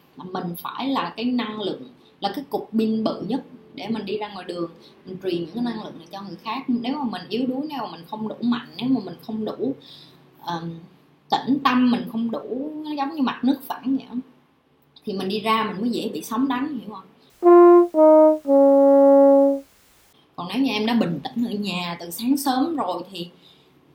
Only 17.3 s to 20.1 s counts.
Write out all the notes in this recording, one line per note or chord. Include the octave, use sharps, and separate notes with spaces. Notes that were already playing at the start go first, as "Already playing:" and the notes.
F4
D#4
C#4